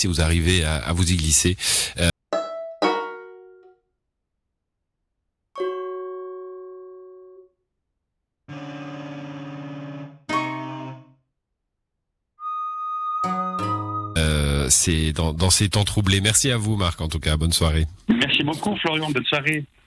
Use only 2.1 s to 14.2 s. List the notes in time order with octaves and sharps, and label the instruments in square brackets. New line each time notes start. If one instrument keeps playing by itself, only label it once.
[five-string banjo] E5
F#4 A#4 B5
[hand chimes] F#4 C#5 C#6
[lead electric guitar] D3 C#4
[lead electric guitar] C3 [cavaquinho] D#4 C#6
[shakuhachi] D#6
[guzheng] F#3
G#2 B5